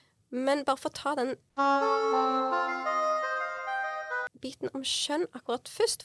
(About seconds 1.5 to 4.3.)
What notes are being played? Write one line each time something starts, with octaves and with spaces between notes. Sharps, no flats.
C#4
A4
C4
F4
F5
D#5
C5
F5
G5
D#5
B4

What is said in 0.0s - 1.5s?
Men bare for å ta den